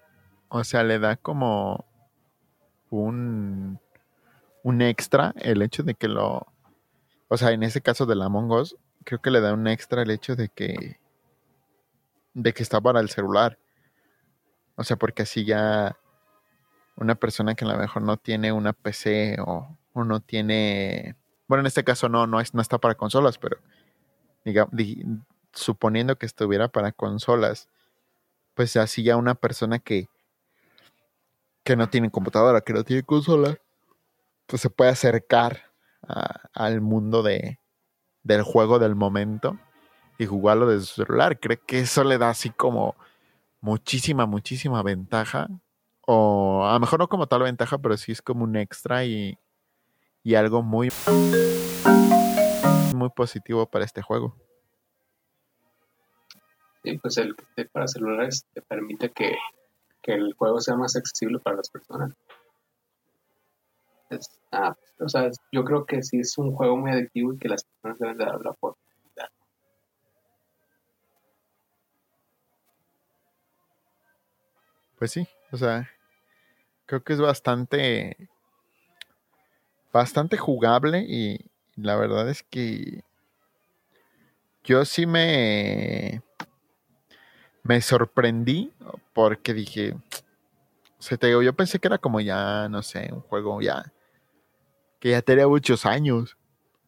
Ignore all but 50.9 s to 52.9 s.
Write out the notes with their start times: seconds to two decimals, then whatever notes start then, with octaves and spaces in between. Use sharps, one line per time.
51.07 F3 C4 G#4
51.33 A#4
51.85 G3 A#3 C#4 G4
52.11 F5
52.37 D#5
52.63 D#3 G3 C#4